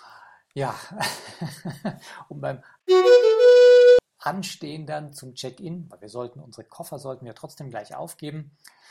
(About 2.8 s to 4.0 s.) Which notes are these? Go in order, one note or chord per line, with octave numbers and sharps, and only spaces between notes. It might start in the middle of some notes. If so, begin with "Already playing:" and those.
F#4
B4
A4
B4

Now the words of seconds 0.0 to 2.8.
Ja, und beim